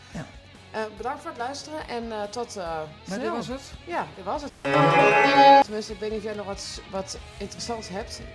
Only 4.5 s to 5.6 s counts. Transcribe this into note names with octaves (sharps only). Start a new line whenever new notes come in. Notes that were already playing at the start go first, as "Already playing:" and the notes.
C#3
D3
E3
F#3
G#3
A3
C#4
C#4